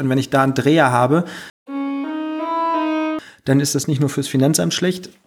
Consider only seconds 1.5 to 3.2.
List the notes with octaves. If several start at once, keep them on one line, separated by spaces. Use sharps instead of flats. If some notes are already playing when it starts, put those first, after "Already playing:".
C#4
D#4
E4
D#4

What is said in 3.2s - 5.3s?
dann ist das nicht nur fürs Finanzamt schlecht,